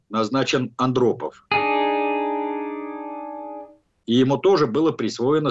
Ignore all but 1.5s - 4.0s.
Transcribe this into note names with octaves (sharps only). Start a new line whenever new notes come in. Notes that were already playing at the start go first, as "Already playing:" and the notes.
D4 D#4 G#4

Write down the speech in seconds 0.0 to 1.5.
назначен Андропов.